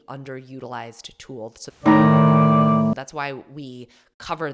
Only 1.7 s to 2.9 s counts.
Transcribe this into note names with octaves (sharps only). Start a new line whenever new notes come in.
A2 D#3 D#4 D5 A#5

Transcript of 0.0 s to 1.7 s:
underutilized tool. So